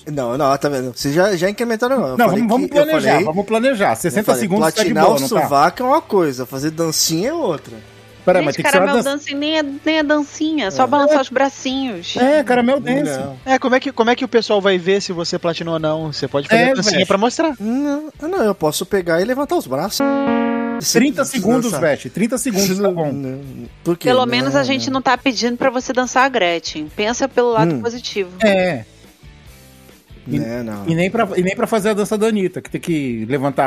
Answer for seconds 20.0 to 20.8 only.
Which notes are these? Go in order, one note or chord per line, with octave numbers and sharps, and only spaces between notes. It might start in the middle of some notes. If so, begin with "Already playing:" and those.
Already playing: A#3 C#4
A#3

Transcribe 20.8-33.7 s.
assim, 30 se segundos, veste. 30 segundos, tá bom. Não, Por quê? Pelo Não, menos a gente não tá pedindo pra você dançar a Gretchen. Pensa pelo lado Hum. positivo. É. Não, não. E nem, pra, e nem pra fazer a dança da Anitta, que tem que levantar